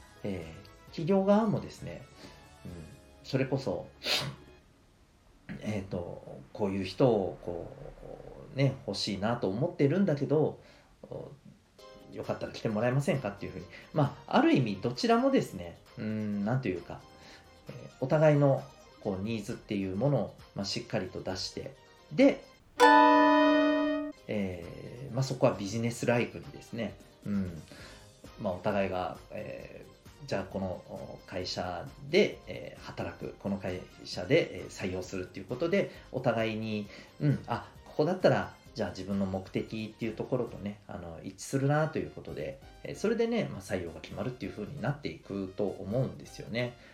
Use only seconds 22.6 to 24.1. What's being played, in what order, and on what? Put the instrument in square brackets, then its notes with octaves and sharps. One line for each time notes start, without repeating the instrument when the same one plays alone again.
[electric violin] D4 D#5 [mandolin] B4 A5